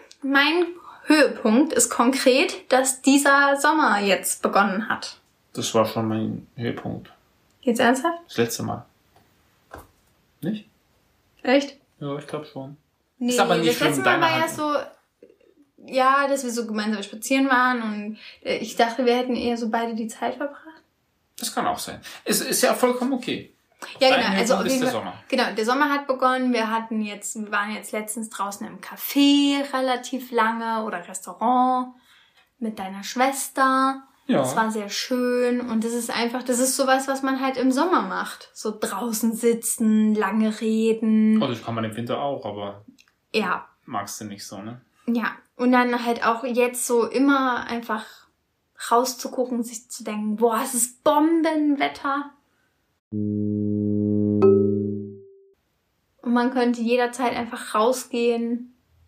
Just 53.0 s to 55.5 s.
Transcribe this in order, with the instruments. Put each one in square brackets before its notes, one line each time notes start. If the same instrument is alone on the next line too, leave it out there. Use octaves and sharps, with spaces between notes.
[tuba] G#2
[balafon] G4